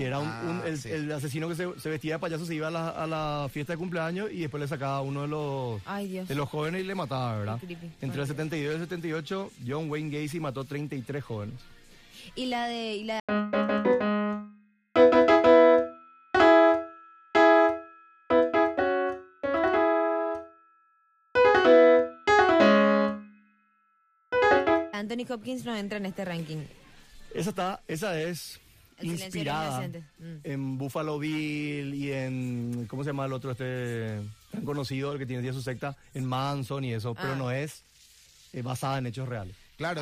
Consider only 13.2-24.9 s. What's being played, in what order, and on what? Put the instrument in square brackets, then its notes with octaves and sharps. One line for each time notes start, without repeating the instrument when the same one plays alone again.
[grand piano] G#3
G#3 C#4
G#3 C#4
F#3 B3
G#3
B3 E4
B3 E4
E4 G#4
B3 E4
F#4
E4 G#4
E4 G#4
B3 E4
E4 G#4
C#4 F#4
C#4
E4
F#4
E4 G#4
B4
G#4
F#4
B3 E4
G#4
F#4
E4
G#3 C#4
B4
G#4
C#4 F#4
E4 G#4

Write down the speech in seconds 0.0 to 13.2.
era un, Ah, un- el, sí. el asesino que se, se vestía de payaso, se iba a la, a la fiesta de cumpleaños y después le sacaba a uno de los, Ay, de los jóvenes y le mataba, ¿verdad? Entre el 72 y el 78, John Wayne Gacy mató 33 jóvenes. Y la de, y la de